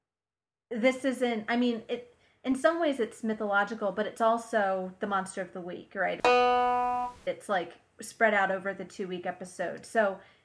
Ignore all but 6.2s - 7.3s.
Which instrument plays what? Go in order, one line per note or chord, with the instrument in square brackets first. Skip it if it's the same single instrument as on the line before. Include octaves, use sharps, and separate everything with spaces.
[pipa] B3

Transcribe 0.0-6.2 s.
this isn't. I mean, it in some ways it's mythological, but it's also the monster of the week, right?